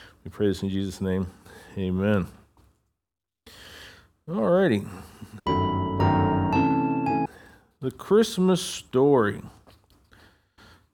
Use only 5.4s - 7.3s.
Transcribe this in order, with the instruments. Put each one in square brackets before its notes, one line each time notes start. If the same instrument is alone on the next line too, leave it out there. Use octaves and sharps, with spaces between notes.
[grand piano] G1 F#2 D#3 F#3 A3 [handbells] B5
[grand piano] G1 F#2 D#3 F#3 A3 [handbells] A#5
[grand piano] C3 E3 A3 C#4 [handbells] A5
[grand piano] C3 E3 A3 C#4 [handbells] G#5